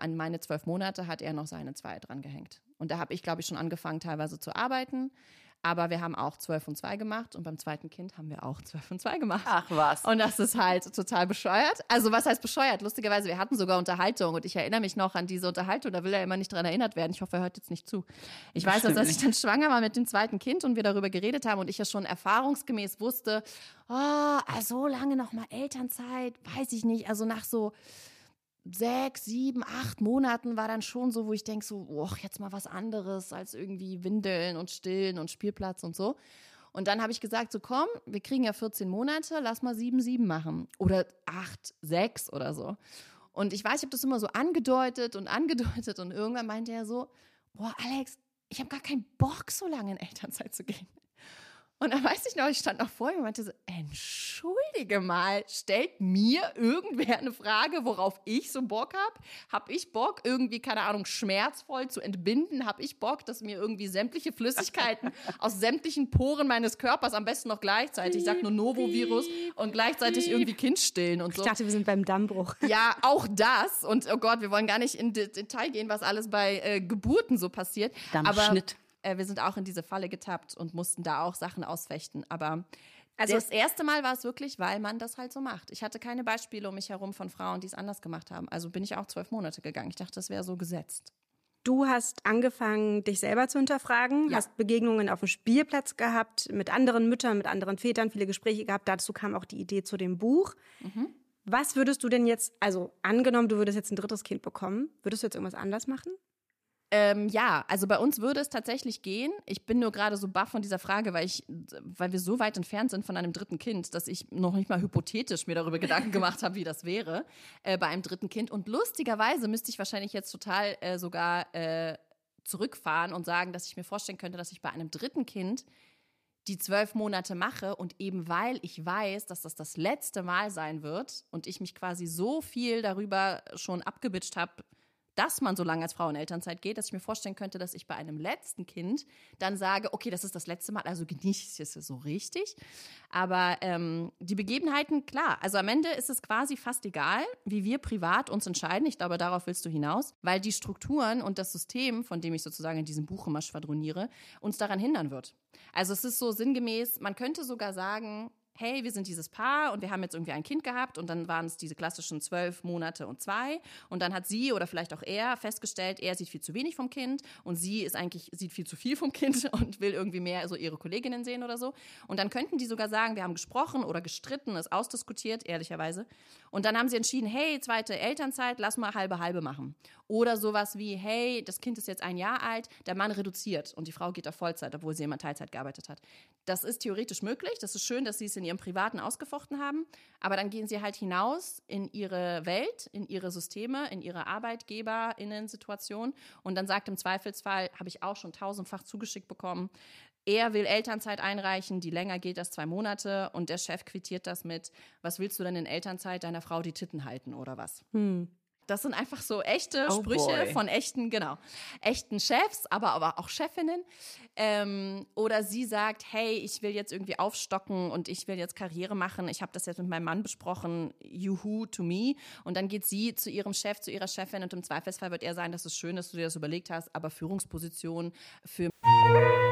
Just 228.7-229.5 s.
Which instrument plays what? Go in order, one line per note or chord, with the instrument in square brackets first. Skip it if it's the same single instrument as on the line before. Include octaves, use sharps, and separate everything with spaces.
[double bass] A#2 [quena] A#5
[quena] A#4
D#5
B4